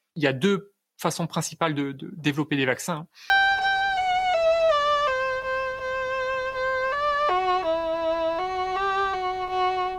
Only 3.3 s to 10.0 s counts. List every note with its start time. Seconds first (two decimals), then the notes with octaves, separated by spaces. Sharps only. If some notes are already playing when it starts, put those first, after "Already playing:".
Already playing: G5
3.61 G5
3.97 F#5
4.34 E5
4.71 D5
5.07 C5
5.44 C5
5.81 C5
6.55 C5
6.92 D5
7.29 F#4
7.65 E4
8.39 F#4
8.76 G4
9.13 F#4
9.50 F#4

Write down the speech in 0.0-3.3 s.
y a deux façons principales de, développer des vaccins.